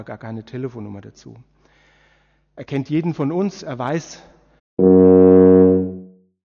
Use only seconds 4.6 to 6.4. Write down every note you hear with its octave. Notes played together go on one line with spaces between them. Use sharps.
F#2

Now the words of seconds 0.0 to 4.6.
da gar keine Telefonnummer dazu. Er kennt jeden von uns. Er weiß,